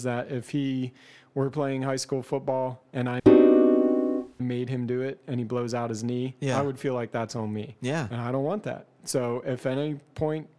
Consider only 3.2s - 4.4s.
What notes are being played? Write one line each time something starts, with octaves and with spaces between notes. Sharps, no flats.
B3 C4 D4 D#4 F#4 G4